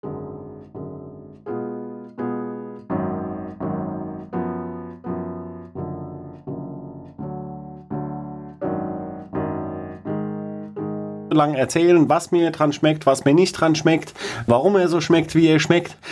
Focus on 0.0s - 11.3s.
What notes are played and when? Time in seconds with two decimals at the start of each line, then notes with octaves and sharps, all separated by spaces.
0.03 G#1 F#2 D3 G#3
0.75 G#1 F#2 D3 G#3
1.46 B2 G#3 B3 F4 G#4
2.18 B2 G#3 B3 F4 G#4
2.90 G#1 F#2 D#3 F#3
3.60 G#1 F#2 D#3 F#3
4.33 F#2 F3 B3
5.04 F#2 F3 B3
5.75 F#1 F#2 D3 F3
6.47 F#1 F#2 D3 F3
7.18 D2 D3 F#3
7.90 D2 D3 F#3
8.61 G#1 F#2 D#3 F#3 D4
9.33 G#1 F#2 D#3 F#3 D4
10.05 G#2 D#3 G#3
10.76 G#2 D#3 G#3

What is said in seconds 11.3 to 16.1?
lang erzählen, was mir dran schmeckt, was mir nicht dran schmeckt, warum er so schmeckt, wie er schmeckt.